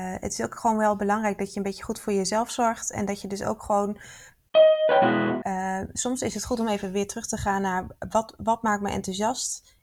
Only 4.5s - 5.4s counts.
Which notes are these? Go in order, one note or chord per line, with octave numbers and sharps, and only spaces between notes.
D#5
B4 C#5 G5
F2 B2 G#3 B3 E4 F#4